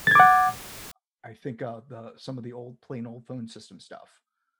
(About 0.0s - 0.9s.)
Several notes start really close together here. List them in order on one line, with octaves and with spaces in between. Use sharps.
A6 G#6 D6 F#5